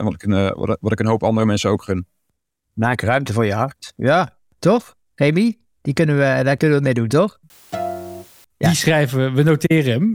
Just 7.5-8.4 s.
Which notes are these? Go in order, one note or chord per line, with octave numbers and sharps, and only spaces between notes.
F#2 F4 E5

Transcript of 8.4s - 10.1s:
Die schrijven we, we noteren hem.